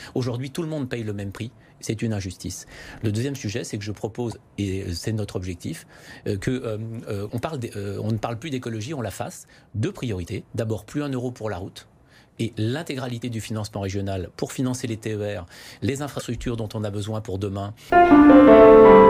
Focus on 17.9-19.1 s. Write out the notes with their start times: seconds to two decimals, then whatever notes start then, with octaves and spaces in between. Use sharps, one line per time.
17.92 F4
18.11 D4
18.30 C4
18.47 A3
18.85 G3